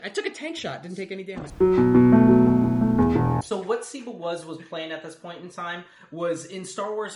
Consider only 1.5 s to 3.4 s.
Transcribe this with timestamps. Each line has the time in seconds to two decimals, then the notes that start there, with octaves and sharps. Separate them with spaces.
1.60 F#3
1.78 B2
1.95 B2
2.12 A3
2.29 F#3
2.47 B2
2.64 B2
2.81 A3
2.98 E2
3.15 E1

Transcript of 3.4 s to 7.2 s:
So what Seba was was playing at this point in time was in Star Wars.